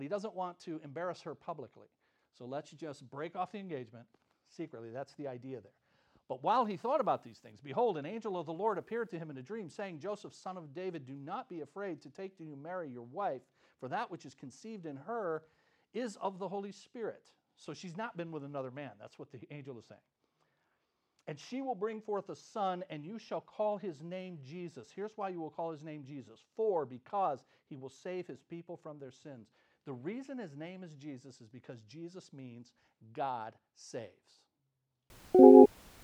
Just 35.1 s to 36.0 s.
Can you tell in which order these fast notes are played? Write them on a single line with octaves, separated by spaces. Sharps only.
F#4 C4 G#4